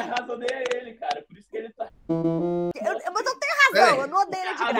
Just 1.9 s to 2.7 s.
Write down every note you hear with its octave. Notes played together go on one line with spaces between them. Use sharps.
E3
E3
F3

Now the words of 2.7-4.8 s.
Eu, eu- mas eu tenho razão, eu não odeio ele de Ah, graça.